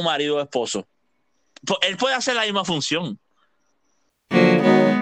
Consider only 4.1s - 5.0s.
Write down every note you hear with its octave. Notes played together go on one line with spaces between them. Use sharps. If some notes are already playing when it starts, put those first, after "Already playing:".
D3 F3 F#3 A#3
D#3 F#3 G#3 B3